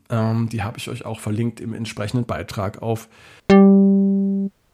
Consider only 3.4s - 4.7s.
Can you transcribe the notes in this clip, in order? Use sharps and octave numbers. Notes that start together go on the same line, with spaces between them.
G3